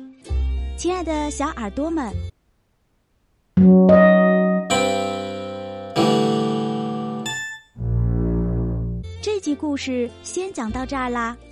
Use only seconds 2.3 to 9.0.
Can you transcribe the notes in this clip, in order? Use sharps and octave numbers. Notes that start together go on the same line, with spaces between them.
F#3
D#5
G2 C4 G5 B5
A2 D3 E3 G3
A5
A#1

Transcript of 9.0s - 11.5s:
这集故事先讲到这儿啦，